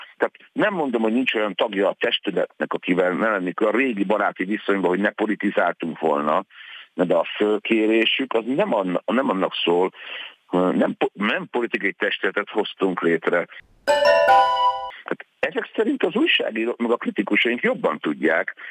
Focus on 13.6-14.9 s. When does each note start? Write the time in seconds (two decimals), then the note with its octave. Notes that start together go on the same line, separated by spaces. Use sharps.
13.88 C#5 D5 A5
14.05 C5 D5 E5 B5
14.28 C5 G5 B5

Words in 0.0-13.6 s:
Tehát nem mondom, hogy nincs olyan tagja a testületnek, akivel ne lennék a régi baráti viszonyban, hogy ne politizáltunk volna, de a fölkérésük az nem, annak, nem annak szól, nem, nem politikai testületet hoztunk létre.